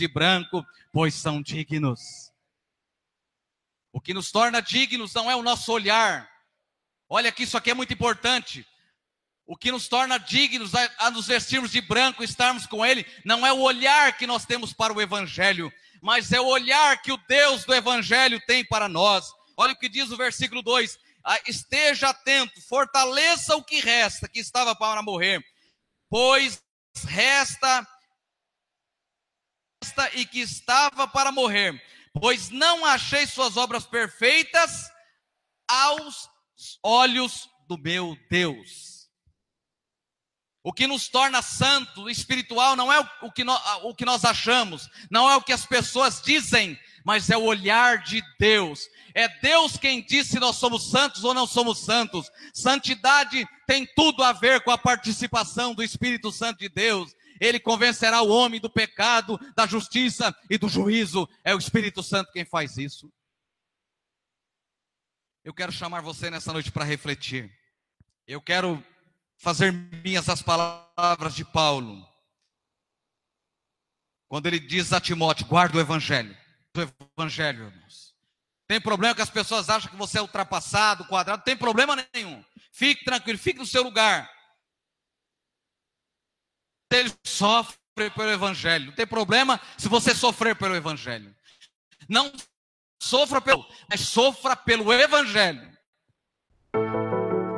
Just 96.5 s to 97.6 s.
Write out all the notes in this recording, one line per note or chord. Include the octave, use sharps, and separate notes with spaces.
A2 A4
A2 B4
F#3 B4
F#3 A4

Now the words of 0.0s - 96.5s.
de branco, pois são dignos. O que nos torna dignos não é o nosso olhar. Olha que isso aqui é muito importante. O que nos torna dignos a, a nos vestirmos de branco, estarmos com Ele, não é o olhar que nós temos para o Evangelho, mas é o olhar que o Deus do Evangelho tem para nós. Olha o que diz o versículo 2: ah, esteja atento, fortaleça o que resta, que estava para morrer, pois resta, resta e que estava para morrer, pois não achei suas obras perfeitas aos olhos do meu Deus. O que nos torna santo, espiritual, não é o que, o que nós achamos, não é o que as pessoas dizem, mas é o olhar de Deus. É Deus quem diz se nós somos santos ou não somos santos. Santidade tem tudo a ver com a participação do Espírito Santo de Deus. Ele convencerá o homem do pecado, da justiça e do juízo. É o Espírito Santo quem faz isso. Eu quero chamar você nessa noite para refletir. Eu quero fazer minhas as palavras de Paulo. Quando ele diz a Timóteo: guarda o evangelho. O evangelho, irmãos. Tem problema que as pessoas acham que você é ultrapassado, quadrado. Tem problema nenhum. Fique tranquilo, fique no seu lugar. Ele sofre pelo evangelho. Não tem problema se você sofrer pelo evangelho. Não sofra pelo, mas sofra pelo evangelho.